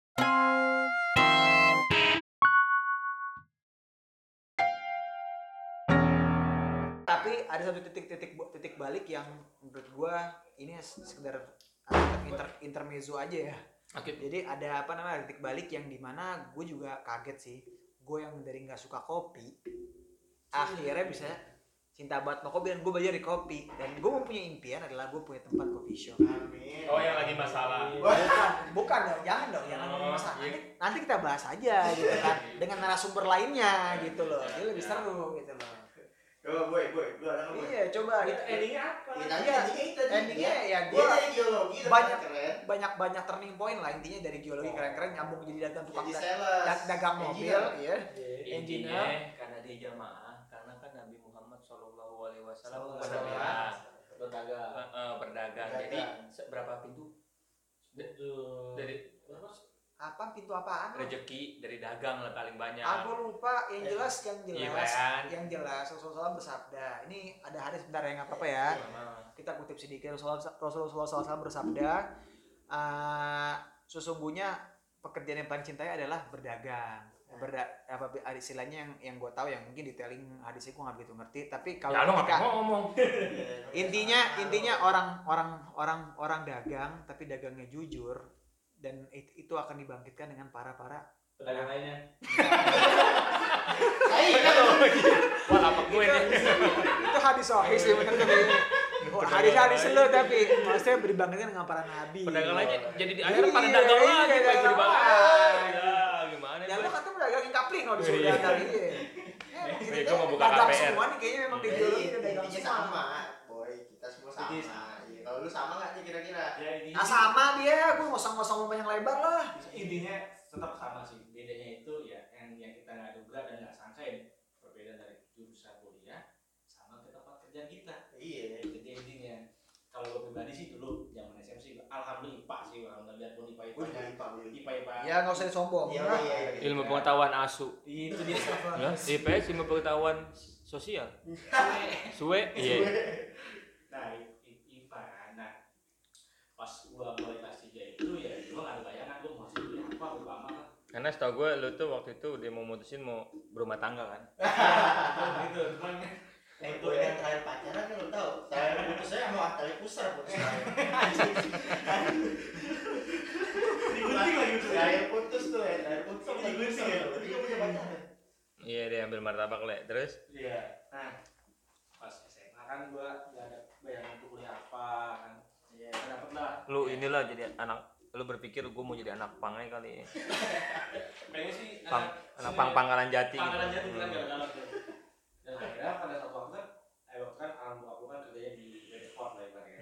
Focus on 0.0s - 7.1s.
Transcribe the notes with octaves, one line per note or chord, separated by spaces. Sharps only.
C4 F5 G#5
D#3 F3 C4 E5 C6
D#4 E4 G#4
C#6 F#6
F5 G5 C7
E1 E2 C#4 F6 A#6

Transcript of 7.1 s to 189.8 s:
tapi ada satu titik-titik titik balik yang menurut gue ini sekedar ah, inter, intermezzo aja ya Oke. jadi ada apa namanya titik balik yang di mana gue juga kaget sih gue yang dari nggak suka kopi akhirnya bisa cinta banget sama kopi dan gue belajar di kopi dan gue mempunyai impian adalah gue punya tempat coffee shop Amin. oh yang lagi masalah bukan bukan dong jangan dong jangan Oh, ngomong masalah iya. nanti, nanti kita bahas aja gitu kan dengan narasumber lainnya gitu loh jadi lebih seru gitu loh Coba boy, boy, lu ada nggak boy? iya coba Itu itu endingnya apa? Iya, Iya. endingnya itu tadi. Endingnya ya Dia dari geologi banyak- keren. banyak banyak turning point lah intinya dari geologi Oh. keren-keren nyambung jadi dagang tukang Jadi da- dagang mobil Engineer. ya Iya. intinya karena dia jamaah karena kan Nabi Muhammad Shallallahu Alaihi Wasallam berdagang Berdagang. Eh, eh, berdagang. Jadi berapa pintu? Dari Berapa? apa pintu apaan? Rezeki dari dagang lah paling banyak. Aku lupa. Yang jelas yang Iya, jelas kan? yang jelas Rasulullah SAW bersabda. Ini ada hadis bentar ya nggak apa-apa ya. Nah, kita kutip sedikit. Rasulullah Rasulullah SAW bersabda "Ah, sesungguhnya pekerjaan yang paling cintai adalah berdagang berda apa ada istilahnya yang yang gue tahu yang mungkin detailing hadisnya gue nggak begitu ngerti. Tapi ya kalau ketika ngapain ngomong. Intinya intinya orang orang orang orang dagang tapi dagangnya jujur dan it- itu akan dibangkitkan dengan para para Pedagang lainnya. Iya. wah apa gue nih. itu hadis sahih sih bener tuh kayaknya oh, hadis hadis lu tapi maksudnya dibangkitkan dengan para nabi. Pedagang lainnya jadi di akhirnya pada Iya, dagang iya, lagi kayak dagang gue dibakar lagi. ya gimana ya pedagangin kapling kalau disuruh Iya. dagang iya Ya, Iya, gua mau buka dagang KPR. semua nih kayaknya memang di Jadi, geologi udah dagang sama, boy. Kita semua sama. Iya, Kalau lu sama nggak nih kira-kira? Ya intinya. ah sama dia gue ngosong-ngosong ngomong yang lebar lah intinya tetap sama sih bedanya itu ya yang yang kita nggak duga dan nggak sangka ya berbeda dari jurusan kuliah sama ke tempat kerja kita Iya. jadi intinya kalau gue pribadi sih dulu zaman SMP alhamdulillah IPA sih alhamdulillah. Biarpun IPA Gue IPA juga lupa gue. IPA IPA ya nggak usah disombong Iya, Nah, iya, iya. ilmu pengetahuan asu. Itu dia. Ya IPS ilmu pengetahuan sosial. Suwe. Iya. Nah IPA kan nah. Pas gua mulai kelas 3 itu ya gua nggak ada bayangan gua mau kuliah apa kan karena setahu gue lu tuh waktu itu udah mau mutusin mau berumah tangga kan? Gitu cuman Eh, gue yang terakhir pacaran kan lu tahu. Terakhir putusnya sama tali pusar putus terakhir. digunting lagi itu Terakhir putus tuh ya, terakhir putus sama Digunting ya? punya pacaran. iya dia ambil martabak le terus Iya. Nah, pas SMA kan gua gak ada bayangan untuk kuliah apa kan. Iya. Gak dapet lah. lu inilah jadi anak lu berpikir gue mau jadi anak pangai kali Pengen sih pang anak- anak pang pangkalan jati gitu. Pangkalan jati kan gak galak. Dan akhirnya pada satu waktu kan, eh waktu kan alam bokap kan kerjanya di Bedford lah ibaratnya.